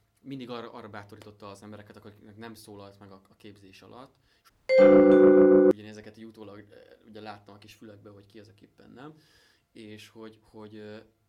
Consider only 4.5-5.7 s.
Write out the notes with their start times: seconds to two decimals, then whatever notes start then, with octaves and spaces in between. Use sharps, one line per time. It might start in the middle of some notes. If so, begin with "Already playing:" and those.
4.69 C5
4.78 G3 D4 F#4 B4
5.12 F#4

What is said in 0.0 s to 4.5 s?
mindig arra, arra bátorította az embereket, akiknek nem szólalt meg a, a képzés alatt, és